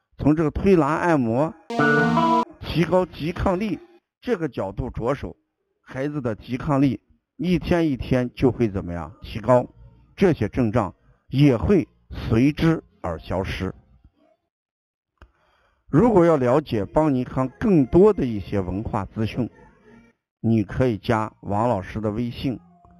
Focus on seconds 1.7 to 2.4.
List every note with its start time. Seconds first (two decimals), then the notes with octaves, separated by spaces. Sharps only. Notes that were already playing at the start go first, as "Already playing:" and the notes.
Already playing: A#3
1.79 D3
1.97 E2
2.17 E4